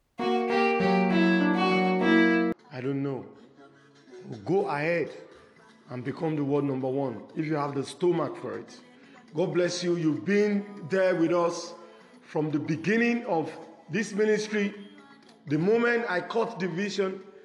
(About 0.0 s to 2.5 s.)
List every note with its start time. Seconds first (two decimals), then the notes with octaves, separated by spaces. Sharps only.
0.19 A#3 F#4
0.49 A#3 G4
0.80 F#3 G4
1.10 F#3 E4
1.40 D4
1.55 F#4
1.71 F#3
2.01 A#3 E4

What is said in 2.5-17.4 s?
I don't know. Go ahead and become the world number one if you have the stomach for it. God bless you. You've been there with us from the beginning of this ministry, the moment I caught the vision,